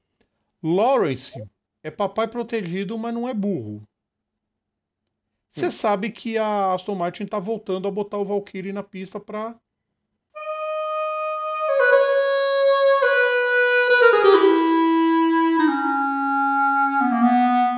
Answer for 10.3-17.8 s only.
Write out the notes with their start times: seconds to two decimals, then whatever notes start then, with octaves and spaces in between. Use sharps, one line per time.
10.36 D#5
11.69 C#5
11.80 B4
11.92 C#5
13.02 B4
13.90 B4
14.02 A#4
14.12 G#4
14.24 G4
14.34 E4
15.59 D#4
15.68 C#4
17.01 B3
17.11 A#3
17.22 B3